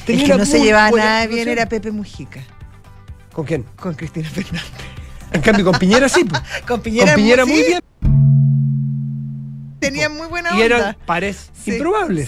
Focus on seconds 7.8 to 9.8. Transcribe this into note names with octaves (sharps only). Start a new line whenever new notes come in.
C#3 A3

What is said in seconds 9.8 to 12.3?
tenían po. muy buena Y onda. eran pares Sí, improbables.